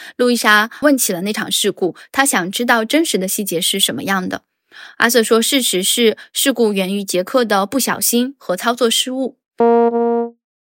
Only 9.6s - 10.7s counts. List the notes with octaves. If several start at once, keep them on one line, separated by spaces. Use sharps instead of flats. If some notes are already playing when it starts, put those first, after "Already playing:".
Already playing: A#3
A#3